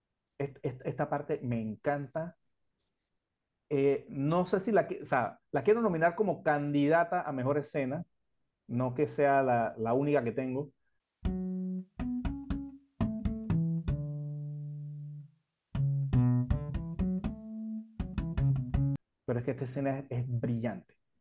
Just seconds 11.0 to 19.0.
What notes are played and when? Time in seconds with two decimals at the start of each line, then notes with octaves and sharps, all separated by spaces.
11.25 F#3
11.99 B3
12.25 C#4
12.50 C#4
13.01 A3
13.25 A3
13.50 E3
13.88 D3
15.75 C#3
16.13 B2
16.50 D3
16.74 E3
16.99 F#3
17.24 A3
18.00 F#3
18.18 E3
18.37 C#3
18.56 B2
18.74 C#3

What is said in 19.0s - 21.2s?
pero es que esta escena es, es brillante.